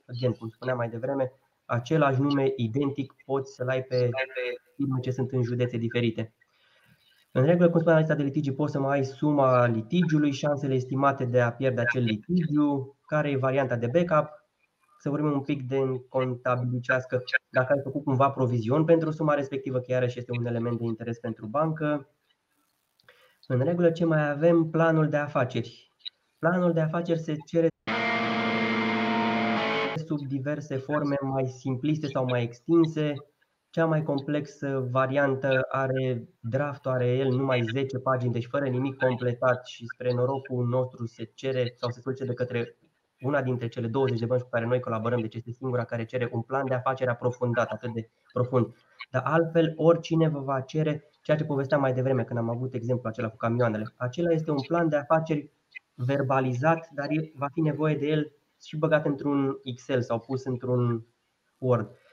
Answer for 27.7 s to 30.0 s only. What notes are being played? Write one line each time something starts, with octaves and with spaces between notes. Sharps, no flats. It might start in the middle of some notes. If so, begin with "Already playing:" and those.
A2 A#3
A3 C#4